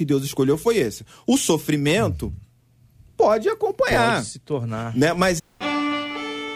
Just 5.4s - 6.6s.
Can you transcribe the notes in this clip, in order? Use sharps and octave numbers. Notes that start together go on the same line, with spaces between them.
D4
A4